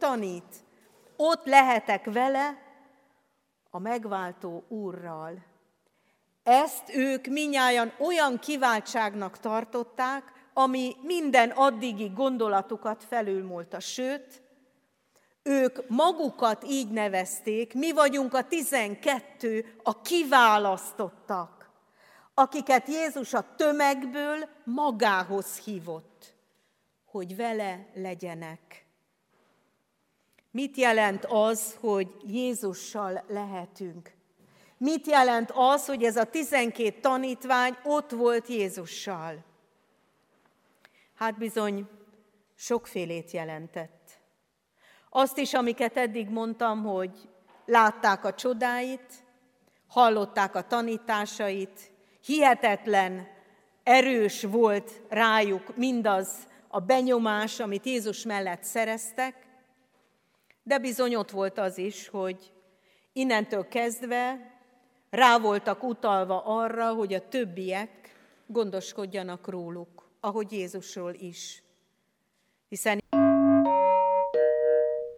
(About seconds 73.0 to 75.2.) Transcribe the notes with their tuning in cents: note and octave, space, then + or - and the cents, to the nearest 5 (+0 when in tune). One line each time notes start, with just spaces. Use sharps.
C#4 +0 E5 +0
C#5 +25 A#5 +0
A#4 +30 D#5 -25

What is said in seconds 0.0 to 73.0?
tanít. Ott lehetek vele, a megváltó úrral. Ezt ők minnyáján olyan kiváltságnak tartották, ami minden addigi gondolatukat felülmúlta. Sőt, ők magukat így nevezték, mi vagyunk a tizenkettő, a kiválasztottak, akiket Jézus a tömegből magához hívott, hogy vele legyenek. Mit jelent az, hogy Jézussal lehetünk? Mit jelent az, hogy ez a tizenkét tanítvány ott volt Jézussal? Hát bizony sokfélét jelentett. Azt is, amiket eddig mondtam, hogy látták a csodáit, hallották a tanításait, hihetetlen erős volt rájuk mindaz a benyomás, amit Jézus mellett szereztek, de bizony ott volt az is, hogy innentől kezdve rá voltak utalva arra, hogy a többiek gondoskodjanak róluk, ahogy Jézusról is. Hiszen